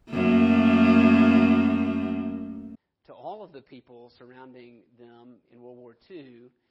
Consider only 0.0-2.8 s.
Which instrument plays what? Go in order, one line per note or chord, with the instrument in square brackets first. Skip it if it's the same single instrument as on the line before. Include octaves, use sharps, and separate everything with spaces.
[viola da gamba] F#2 A3 A#3